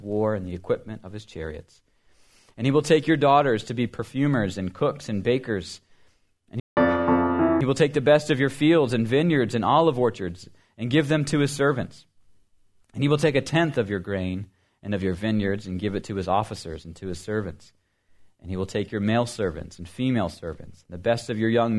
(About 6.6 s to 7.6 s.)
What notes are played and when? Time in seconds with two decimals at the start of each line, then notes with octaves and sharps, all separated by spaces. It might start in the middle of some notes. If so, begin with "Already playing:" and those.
6.77 F2 D5
7.08 F2
7.39 E3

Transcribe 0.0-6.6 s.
war and the equipment of his chariots. And he will take your daughters to be perfumers and cooks and bakers and